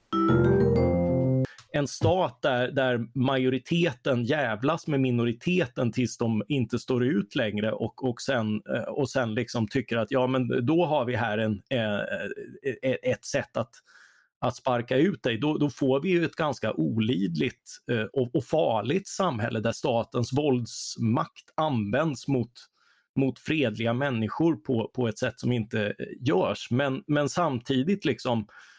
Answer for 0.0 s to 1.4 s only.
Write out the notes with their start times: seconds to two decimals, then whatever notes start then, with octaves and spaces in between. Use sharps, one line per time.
0.13 G3 E4
0.28 F1 F4
0.45 G3 G4
0.60 F1 A#4
0.75 F2 C5
0.92 F3
1.08 C3
1.24 C3